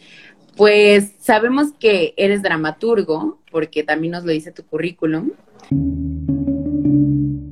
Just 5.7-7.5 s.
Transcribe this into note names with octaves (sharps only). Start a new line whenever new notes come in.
D#2 D3 C#4
D#2 D3 C#4
C#4
D4
C#3 D4
C#2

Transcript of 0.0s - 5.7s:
Pues sabemos que eres dramaturgo, porque también nos lo dice tu currículum,